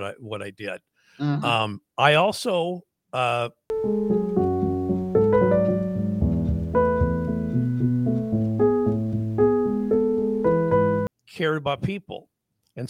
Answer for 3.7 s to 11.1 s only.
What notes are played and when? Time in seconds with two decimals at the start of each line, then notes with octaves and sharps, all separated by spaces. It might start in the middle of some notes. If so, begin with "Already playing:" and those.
Already playing: A4
3.84 G#3
4.10 F#3 G#4
4.36 F#2 F#4
4.62 F#2
4.89 F#3
5.15 G#2 A4
5.33 B4
5.41 F#3
5.51 D5
5.68 F#3
5.95 G#2
6.21 E2
6.48 E2
6.74 A3 B4
7.01 E2
7.27 A3
7.53 B2
7.80 B2
8.06 A3
8.32 A2
8.59 B3 G#4
8.86 A2
9.13 A2
9.38 B3 G#4
9.65 G#3
9.91 B3 A4
10.18 G#3
10.44 E3 B4
10.71 G#2 B4